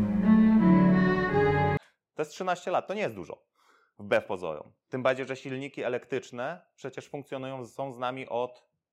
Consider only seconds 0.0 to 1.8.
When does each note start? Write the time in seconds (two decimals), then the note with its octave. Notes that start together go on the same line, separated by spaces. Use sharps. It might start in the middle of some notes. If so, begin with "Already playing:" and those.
Already playing: G#2 F#3
0.22 A3
0.58 E2 D3 F#3 E4
0.95 F#4
1.32 F#2 D3 F#3 G#4